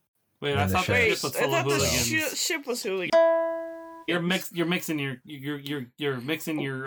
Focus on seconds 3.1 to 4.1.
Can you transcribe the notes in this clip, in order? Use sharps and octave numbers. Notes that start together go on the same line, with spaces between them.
E4